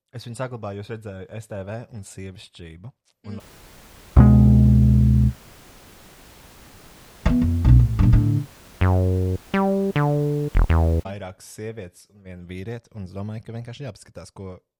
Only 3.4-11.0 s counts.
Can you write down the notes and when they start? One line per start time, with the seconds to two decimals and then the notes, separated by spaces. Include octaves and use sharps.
4.16 C#2 B2 G#3
7.26 E3 B3
7.42 F2
7.65 B1 C#3
7.79 A1
7.99 G2 A#2
8.13 A2 D3
8.81 F#2
9.54 G3
9.96 D3
10.55 E1
10.69 E2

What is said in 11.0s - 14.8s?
vairākas sievietes un vienu vīrieti. Un es domāju, ka vienkārši jāpaskatās, ko